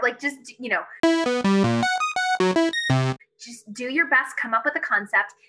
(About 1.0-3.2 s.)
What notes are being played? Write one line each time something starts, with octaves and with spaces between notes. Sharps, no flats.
E4
B3
G3
A#2
F#5
D#6
F#5
F#3
E4
A#6
C3